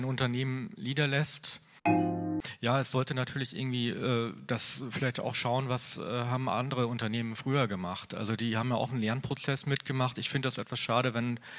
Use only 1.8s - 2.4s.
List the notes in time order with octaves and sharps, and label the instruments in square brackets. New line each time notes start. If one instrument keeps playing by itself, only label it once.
[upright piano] G#2 F3 C4 F#4 [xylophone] F5 G#5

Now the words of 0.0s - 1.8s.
ein Unternehmen niederlässt,